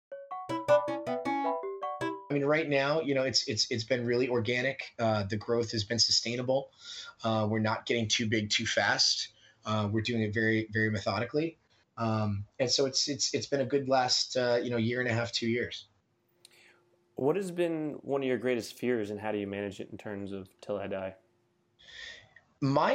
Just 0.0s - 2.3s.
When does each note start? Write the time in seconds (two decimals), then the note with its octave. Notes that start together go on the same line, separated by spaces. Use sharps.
0.12 C#5
0.31 F#5 C#6
0.49 E4 C#5
0.68 D4 G5 B5 D6
0.88 C#4 E4
1.07 B3 B4 E5 G5
1.25 C#4 E4
1.44 B4 E5 G5 B5
1.63 G4
1.82 D5 F#5 C#6
2.01 E4 G4